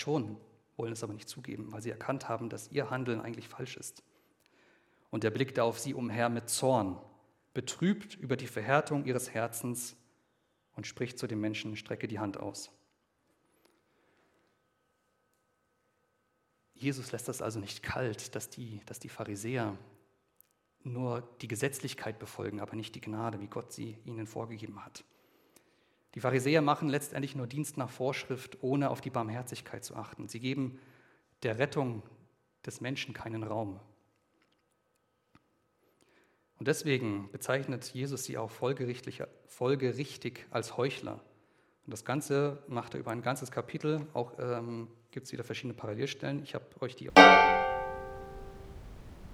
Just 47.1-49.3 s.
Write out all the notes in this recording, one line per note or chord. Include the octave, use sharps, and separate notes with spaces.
G4 A4 C5 F5 F#5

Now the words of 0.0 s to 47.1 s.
schon, wollen es aber nicht zugeben, weil sie erkannt haben, dass ihr Handeln eigentlich falsch ist. Und er blickte auf sie umher mit Zorn, betrübt über die Verhärtung ihres Herzens und spricht zu dem Menschen, strecke die Hand aus. Jesus lässt das also nicht kalt, dass die, dass die Pharisäer nur die Gesetzlichkeit befolgen, aber nicht die Gnade, wie Gott sie ihnen vorgegeben hat. Die Pharisäer machen letztendlich nur Dienst nach Vorschrift, ohne auf die Barmherzigkeit zu achten. Sie geben der Rettung des Menschen keinen Raum. Und deswegen bezeichnet Jesus sie auch folgerichtig als Heuchler. Und das Ganze macht er über ein ganzes Kapitel. Auch ähm, gibt es wieder verschiedene Parallelstellen. Ich habe euch die